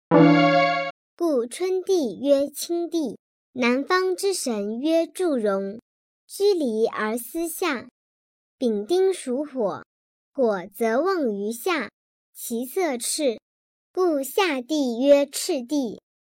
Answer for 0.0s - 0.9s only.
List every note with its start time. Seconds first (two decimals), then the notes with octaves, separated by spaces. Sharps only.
0.11 E3 D4 C#5 F5 C#7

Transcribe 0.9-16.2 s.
故春地曰青地。南方之神曰祝融，居离而思夏。丙丁属火，火则旺于夏，其色赤，故夏地曰赤地。